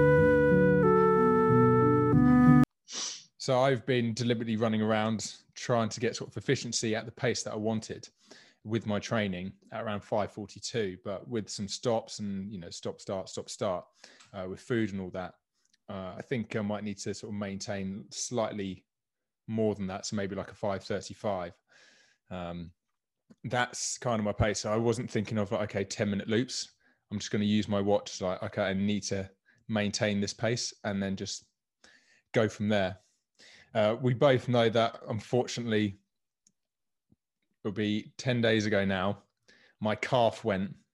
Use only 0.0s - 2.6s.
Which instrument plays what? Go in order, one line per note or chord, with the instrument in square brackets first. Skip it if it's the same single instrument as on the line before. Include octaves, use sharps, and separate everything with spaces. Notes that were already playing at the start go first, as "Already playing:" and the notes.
Already playing: [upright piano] D2 D3 [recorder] B4
[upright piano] D2
F#3
[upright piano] F#4 [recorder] A4
[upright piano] B3
B2
D4
[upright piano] D2 [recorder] B3
[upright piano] D3